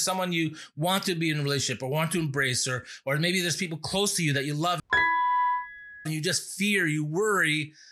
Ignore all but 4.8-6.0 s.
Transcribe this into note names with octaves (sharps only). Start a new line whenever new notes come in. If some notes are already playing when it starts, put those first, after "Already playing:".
B5 G#6 B6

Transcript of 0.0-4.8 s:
someone you want to be in a relationship or want to embrace, or, or maybe there's people close to you that you love